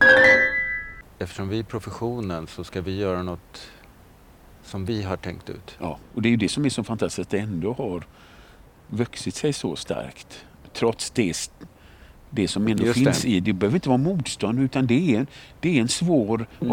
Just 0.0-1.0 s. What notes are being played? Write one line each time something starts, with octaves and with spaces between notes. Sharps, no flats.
G#6
G6
A6
B6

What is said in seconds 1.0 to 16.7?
eftersom vi är professionen så ska vi göra något som vi har tänkt ut. Ja, och det är ju det som är så fantastiskt att det ändå har vuxit sig så starkt. Trots det, det som ändå Just finns det. i. Det behöver inte vara motstånd utan det är det är en svår Mm.